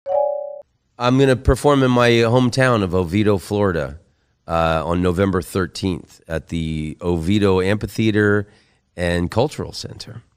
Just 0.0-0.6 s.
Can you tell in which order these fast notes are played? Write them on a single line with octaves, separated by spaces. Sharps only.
C#5 F#5 D5 G#5